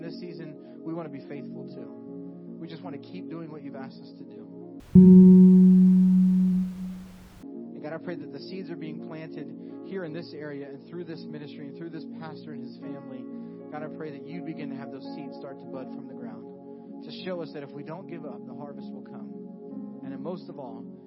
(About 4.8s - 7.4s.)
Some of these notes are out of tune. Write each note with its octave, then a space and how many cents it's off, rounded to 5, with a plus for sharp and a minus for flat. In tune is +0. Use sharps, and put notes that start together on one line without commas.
F#3 +0